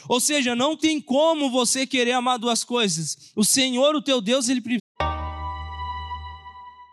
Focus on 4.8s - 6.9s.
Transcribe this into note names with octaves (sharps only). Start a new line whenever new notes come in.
D#2 D#4 G5 B5 D6 C#7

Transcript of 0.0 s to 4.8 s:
Ou seja, não tem como você querer amar duas coisas. O Senhor, o teu Deus, ele